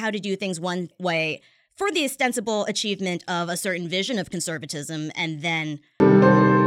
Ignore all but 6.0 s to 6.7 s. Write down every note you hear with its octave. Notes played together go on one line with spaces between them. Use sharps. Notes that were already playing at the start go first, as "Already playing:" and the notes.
Already playing: C3 D#3 G3 A4
C5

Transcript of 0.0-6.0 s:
how to do things one way for the ostensible achievement of a certain vision of conservatism, and then